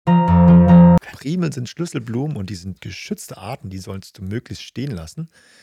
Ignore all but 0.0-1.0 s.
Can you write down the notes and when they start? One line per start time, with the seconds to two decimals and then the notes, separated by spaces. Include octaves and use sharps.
0.07 F3 A#5
0.28 F2
0.48 F3
0.68 F3 A#5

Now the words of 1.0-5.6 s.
Primeln sind Schlüsselblumen und die sind geschützte Arten, die sollst du möglichst stehen lassen.